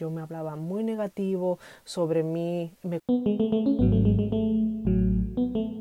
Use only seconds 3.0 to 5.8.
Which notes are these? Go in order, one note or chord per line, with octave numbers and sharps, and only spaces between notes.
B3
G#3
A3
A3
C#4
G#1 G#2 F#3 B3
A3
G#3
G#3
A3
A1 A2 F#3
B3
A3